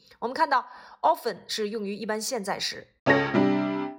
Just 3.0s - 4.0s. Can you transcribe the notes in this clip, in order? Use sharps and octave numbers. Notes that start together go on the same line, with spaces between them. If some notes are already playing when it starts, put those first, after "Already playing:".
C#2 C#4 A4 C#5 A#6
C3 G3 D4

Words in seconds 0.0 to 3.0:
我们看到 often 是用于一般现在时。